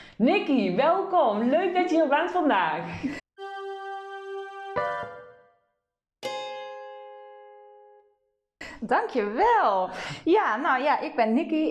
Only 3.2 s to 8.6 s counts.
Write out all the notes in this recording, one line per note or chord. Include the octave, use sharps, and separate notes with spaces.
G4 G6
B4 D5 F5 G6
G#4 C5